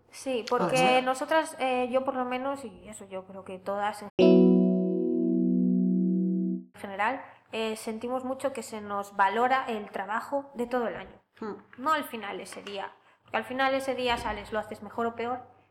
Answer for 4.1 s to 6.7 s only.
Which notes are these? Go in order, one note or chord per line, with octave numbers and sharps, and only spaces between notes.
F#3 B3 E4